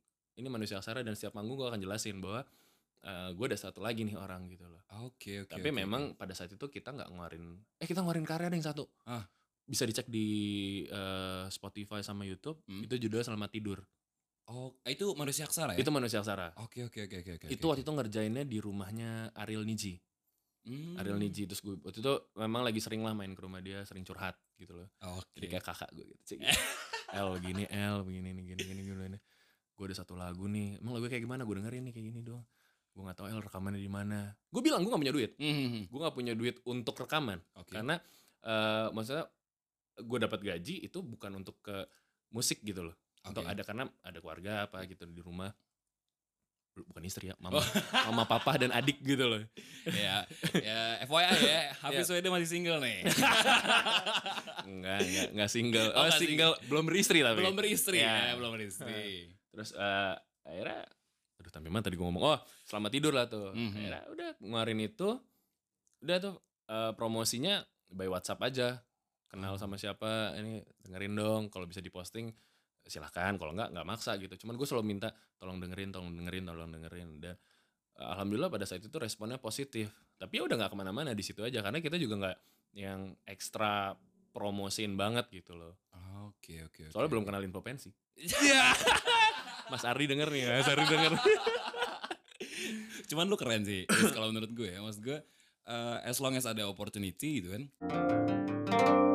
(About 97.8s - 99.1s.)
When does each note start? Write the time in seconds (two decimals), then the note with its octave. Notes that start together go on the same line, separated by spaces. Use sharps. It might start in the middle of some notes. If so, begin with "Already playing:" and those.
Already playing: F2 A#3 D4
97.89 D3 F3
98.09 A2
98.28 G3
98.48 A2
98.67 G3 A#3
98.79 C4
98.86 G2 D4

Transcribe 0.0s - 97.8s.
ini manusia Sara dan setiap manggung gue akan jelasin bahwa gue ada satu lagi nih orang gitu loh. Oke oke. Tapi oke, memang pada saat itu kita nggak ngeluarin, eh kita ngeluarin karya ada yang satu. Ah. Bisa dicek di eh, Spotify sama YouTube. Hmm. Itu judulnya Selamat Tidur. Oh, itu manusia aksara ya? Itu manusia aksara. Oke oke oke oke oke. itu waktu itu ngerjainnya di rumahnya Ariel Niji. Hmm. Ariel Niji terus gue waktu itu memang lagi sering lah main ke rumah dia, sering curhat gitu loh. Oke. Jadi kayak kakak gue gitu. Cik. El gini, El begini nih, gini gini gini. gini. Gue ada satu lagu nih. Emang lagu kayak gimana? Gue dengerin nih kayak gini doang. Gue gak tahu El rekamannya di mana. Gue bilang gue gak punya duit. Hmm. Gue gak punya duit untuk rekaman. Oke. Karena eh maksudnya gue dapat gaji itu bukan untuk ke musik gitu loh. Untuk Oke. ada karena ada keluarga apa gitu di rumah. Bukan istri ya, Oh. mama, mama, papa dan adik gitu loh. ya, ya FYI ya, Hafiz Wede masih single nih. Enggak, enggak, enggak single. Oh, Oh, enggak single, belum beristri tapi. belum beristri ya, Ya. belum beristri. Terus eh akhirnya aduh sampai mana tadi gue ngomong. Oh, selamat tidur lah tuh. Mhm. Akhirnya udah ngeluarin itu. Udah tuh eh, promosinya by WhatsApp aja. Kenal sama siapa, ini dengerin dong kalau bisa diposting silahkan kalau enggak nggak maksa gitu. Cuman gue selalu minta tolong dengerin tolong dengerin tolong dengerin. Dan eh, alhamdulillah pada saat itu responnya positif. Tapi ya udah nggak ke mana-mana di situ aja. Karena kita juga nggak yang ekstra promosiin banget gitu loh. Oke oke oke. soalnya belum kenalin potensi Iya. Mas Ardi denger nih Mas Ardi denger. Cuman lu keren sih, kalau menurut gue ya. Maksud gue, eh, as long as ada opportunity gitu kan,